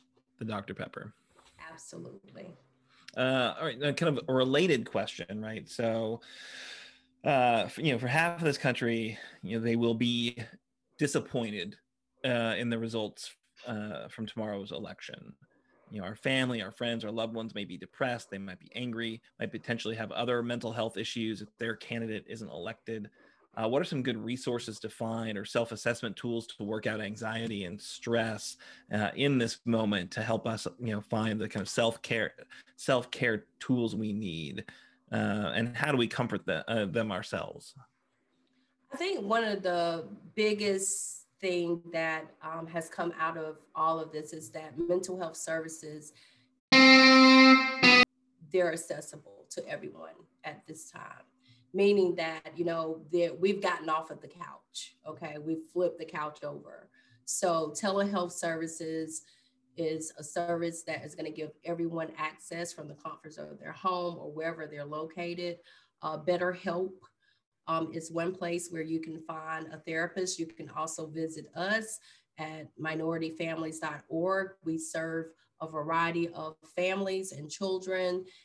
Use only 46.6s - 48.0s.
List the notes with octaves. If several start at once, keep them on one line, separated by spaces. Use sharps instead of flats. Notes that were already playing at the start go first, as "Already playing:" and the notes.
C4
B3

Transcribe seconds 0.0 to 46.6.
the Dr. Pepper. Absolutely. Uh, all right, kind of a related question, right? So, uh, you know, for half of this country, you know, they will be disappointed uh, in the results uh, from tomorrow's election. You know, our family, our friends, our loved ones may be depressed. They might be angry. Might potentially have other mental health issues if their candidate isn't elected. Uh, what are some good resources to find or self-assessment tools to work out anxiety and stress uh, in this moment to help us you know find the kind of self-care self-care tools we need uh, and how do we comfort the, uh, them ourselves? I think one of the biggest thing that um, has come out of all of this is that mental health services